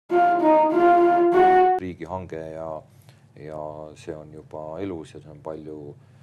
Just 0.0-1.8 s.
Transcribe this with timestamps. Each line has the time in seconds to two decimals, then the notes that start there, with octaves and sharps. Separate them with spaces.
0.11 F4
0.42 D#4
0.72 F4
1.34 F#4